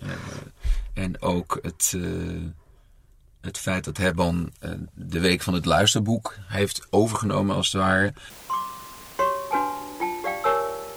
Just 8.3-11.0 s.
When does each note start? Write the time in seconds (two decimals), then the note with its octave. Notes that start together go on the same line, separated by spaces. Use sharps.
8.50 C6 D6
9.19 F#4 G4 C#5 C6 C#6
9.51 D4 F#4 B4 G#5 A5
10.00 F4 G5 A5
10.24 G4 D5 F5 G5
10.44 G4 A#4 C#5 G#5 A5 E6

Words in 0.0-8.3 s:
Uh, en ook het, uh, het feit dat Hebban de week van het luisterboek heeft overgenomen als het ware.